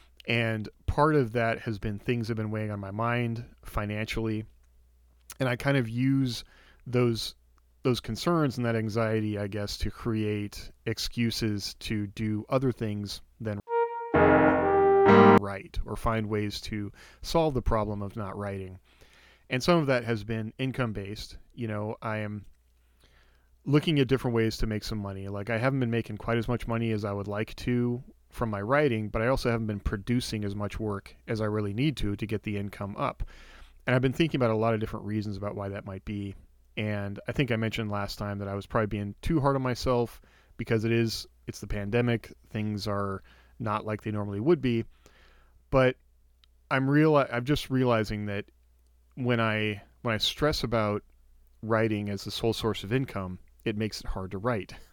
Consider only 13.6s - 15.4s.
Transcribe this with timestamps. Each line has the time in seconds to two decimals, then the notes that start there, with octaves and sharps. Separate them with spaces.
13.69 A#4
14.14 F1 F2 D#3 G#4
14.60 G4
15.06 G#2 G3 A#3